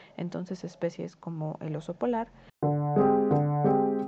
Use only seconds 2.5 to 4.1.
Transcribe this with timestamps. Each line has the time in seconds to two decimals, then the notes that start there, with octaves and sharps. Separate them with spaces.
2.62 D3
2.96 G#3 C4 G4
3.31 D3
3.64 G#3 C4 G4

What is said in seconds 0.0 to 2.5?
Entonces especies como el oso polar